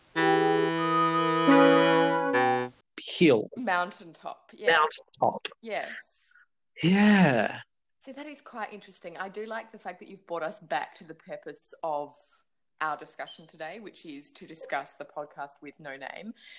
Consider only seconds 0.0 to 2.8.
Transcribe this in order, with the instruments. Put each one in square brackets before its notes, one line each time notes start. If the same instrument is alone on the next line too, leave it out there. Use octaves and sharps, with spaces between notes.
[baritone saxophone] E3 [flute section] G4 G#4 G5
[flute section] A#4 D#6
[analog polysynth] C#4 B4
[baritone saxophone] B2 [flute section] G5